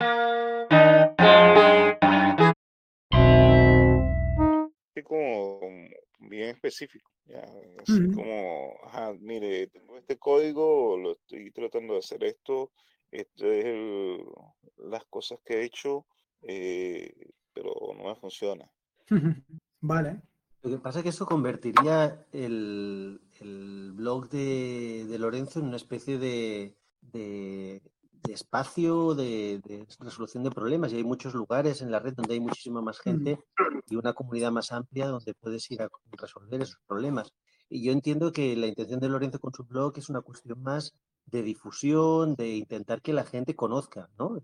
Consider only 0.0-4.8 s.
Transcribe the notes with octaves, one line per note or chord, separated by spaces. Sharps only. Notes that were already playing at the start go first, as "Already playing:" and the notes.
A#3
D#3 D4 D#4
F2 F3 G#3
F#2 G#3 G#4
F#2
E3 G#4
E1 B1 B2 D#3 C4 E5 C6
D#4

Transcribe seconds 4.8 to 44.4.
Es como bien específico. Así como, mire, tengo este código, lo estoy tratando de hacer esto, esto es las cosas que he hecho, eh, pero no me funciona. Vale. Lo que pasa es que eso convertiría el, el blog de, de Lorenzo en una especie de, de, de espacio de, resolución de problemas. Y hay muchos lugares en la red donde hay muchísima más gente y una comunidad más amplia donde puedes ir a resolver esos problemas. Y yo entiendo que la intención de Lorenzo con su blog es una cuestión más de difusión, de intentar que la gente conozca, ¿no?